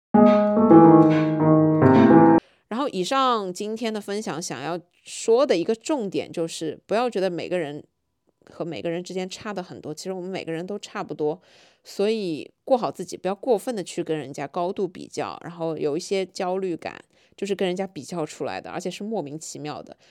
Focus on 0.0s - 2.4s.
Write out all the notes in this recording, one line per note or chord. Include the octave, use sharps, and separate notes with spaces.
G#3
A3
E3
D#3
D#3
C3
A2
E3